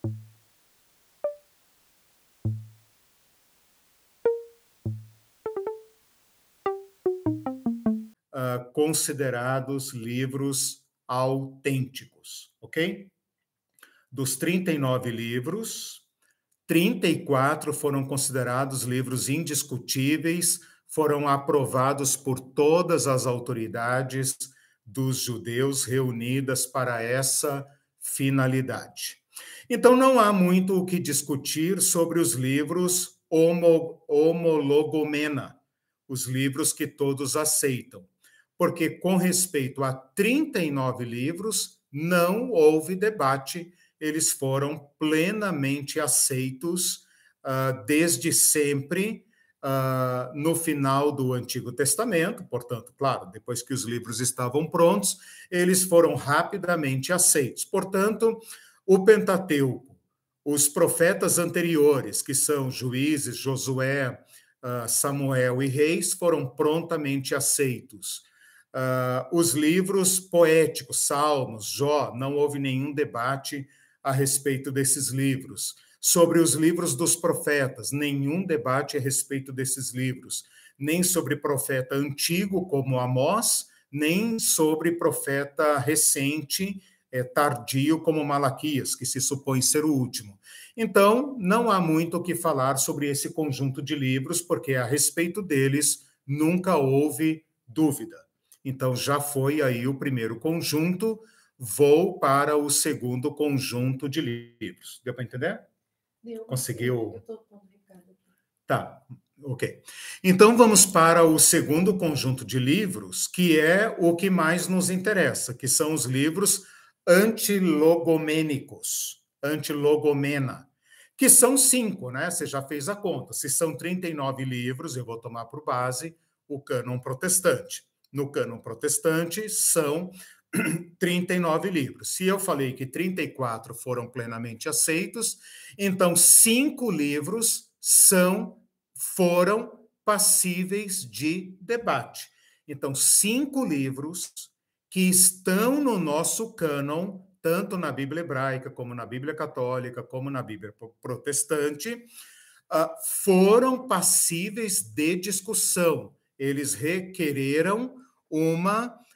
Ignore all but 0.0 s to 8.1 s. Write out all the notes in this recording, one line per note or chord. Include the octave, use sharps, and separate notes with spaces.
A2
D5
A2
A#4
A2
A4
G4
A4
G4
F#4
A#2 D#4
C4
A#3
A3